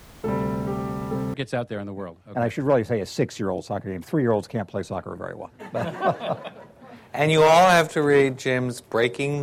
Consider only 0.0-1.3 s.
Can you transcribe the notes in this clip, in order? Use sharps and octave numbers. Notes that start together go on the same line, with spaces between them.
D2 C3 G3 A4
G4
C3 G3 A4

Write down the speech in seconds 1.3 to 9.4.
it gets out there in the world. Okay. And I should really say a six-year-old soccer game. Three-year-olds can't play soccer very well. And you all have to read Jim's Breaking